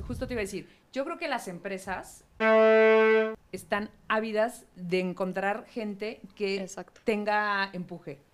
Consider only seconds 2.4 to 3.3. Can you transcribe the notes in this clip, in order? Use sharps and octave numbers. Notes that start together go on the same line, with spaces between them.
A3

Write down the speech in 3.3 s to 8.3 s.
están ávidas de encontrar gente que Exacto. tenga empuje.